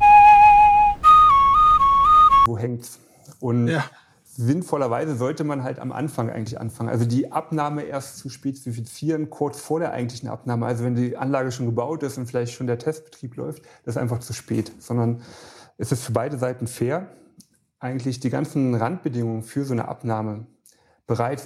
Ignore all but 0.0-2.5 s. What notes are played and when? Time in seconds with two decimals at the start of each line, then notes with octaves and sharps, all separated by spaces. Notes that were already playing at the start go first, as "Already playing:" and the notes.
Already playing: G#5
1.04 D#6
1.30 C#6
1.54 D#6
1.79 C#6
2.05 D#6
2.30 C#6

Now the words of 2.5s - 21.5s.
wo hängt's. Und ja. Sinnvollerweise sollte man halt am Anfang eigentlich anfangen. Also die Abnahme erst zu spezifizieren, kurz vor der eigentlichen Abnahme. Also wenn die Anlage schon gebaut ist und vielleicht schon der Testbetrieb läuft, das ist einfach zu spät. Sondern es ist für beide Seiten fair, eigentlich die ganzen Randbedingungen für so eine Abnahme bereits